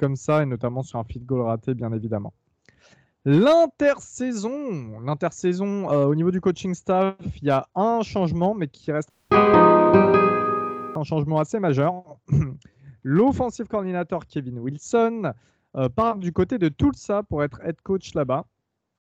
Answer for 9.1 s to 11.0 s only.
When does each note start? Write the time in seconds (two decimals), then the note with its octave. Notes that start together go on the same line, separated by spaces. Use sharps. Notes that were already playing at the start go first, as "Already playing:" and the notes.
9.31 G#3 B3 G4 G#4
9.53 F3 D#4
9.93 G3 G4
10.14 G#4